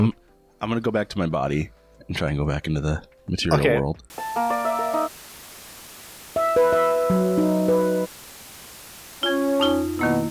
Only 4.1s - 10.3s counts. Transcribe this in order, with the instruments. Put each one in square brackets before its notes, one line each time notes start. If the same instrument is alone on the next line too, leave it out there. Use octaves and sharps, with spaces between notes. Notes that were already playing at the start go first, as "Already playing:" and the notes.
[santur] A5
A#3
D5
E5
A#4
D#4
[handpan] E5
B4
E5
F#3
D#4
B4
[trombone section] C#4 [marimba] F4 G#6
[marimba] F2 D#4 F4
[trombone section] B2 [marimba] D#3 A#3 E4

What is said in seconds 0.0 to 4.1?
I'm, I'm gonna go back to my body and try and go back into the material Okay. world.